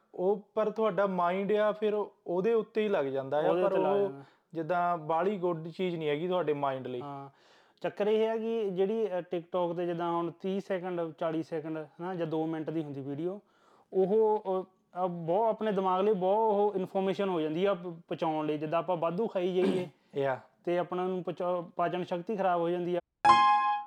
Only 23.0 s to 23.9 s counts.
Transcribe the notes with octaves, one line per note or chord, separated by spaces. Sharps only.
G#5 C6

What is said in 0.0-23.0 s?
ਉਹ ਪਰ ਤੁਹਾਡਾ ਮਾਈਂਡ ਆ ਫਿਰ ਉਹਦੇ ਉੱਤੇ ਹੀ ਲੱਗ ਜਾਂਦਾ ਆ ਉਹਦੇ ਪਰ ਉੱਤੇ ਲੱਗ ਉਹ ਜਾਂਦਾ। ਜਿੱਦਾਂ ਬਾਲੀ ਗੁੱਡ ਚੀਜ਼ ਨਹੀਂ ਹੈਗੀ ਤੁਹਾਡੇ ਮਾਈਂਡ ਲਈ। ਹਾਂ ਚੱਕਰ ਇਹ ਹੈ ਕਿ ਜਿਹੜੀ ਟਿਕਟੌਕ ਤੇ ਜਿੱਦਾਂ ਹੁਣ 30 ਸੈਕਿੰਡ 40 ਸੈਕਿੰਡ ਹਨਾ ਜਾਂ 2 ਮਿੰਟ ਦੀ ਹੁੰਦੀ ਵੀਡੀਓ ਉਹ ਅਹ, ਅਹ, ਬਹੁਤ ਆਪਣੇ ਦਿਮਾਗ ਲਈ ਬਹੁਤ ਉਹ ਇਨਫੋਰਮੇਸ਼ਨ ਹੋ ਜਾਂਦੀ ਆ ਪ- ਪਹੁੰਚਾਉਣ ਲਈ। ਜਿੱਦਾਂ ਆਪਾਂ ਵਾਧੂ ਖਾਈ ਜਾਈਏ ਯਾ ਤੇ ਆਪਣਾ ਨੂੰ ਪਚਾ- ਪਾਚਨ ਸ਼ਕਤੀ ਖਰਾਬ ਹੋ ਜਾਂਦੀ ਆ